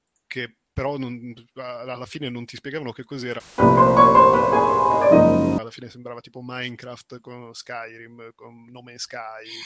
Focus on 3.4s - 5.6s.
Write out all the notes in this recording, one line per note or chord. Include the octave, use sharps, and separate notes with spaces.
C2 A#2 F3 A3 B4 B5
C5 C6
C#5 C#6
C5 C6
B4 B5
G#4 G#5
D#5
D5
F#1 F#2 C#3 F3 G#3 D#4 D#5